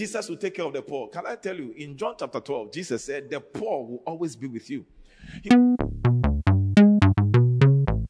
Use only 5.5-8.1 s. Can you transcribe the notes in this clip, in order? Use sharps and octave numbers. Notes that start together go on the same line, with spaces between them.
B3
D1
B2
D2
G2
G#3
G2
G#2
B2
C#3
A1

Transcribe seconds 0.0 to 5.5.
Jesus will take care of the poor. Can I tell you, in John chapter 12, Jesus said, the poor will always be with you. He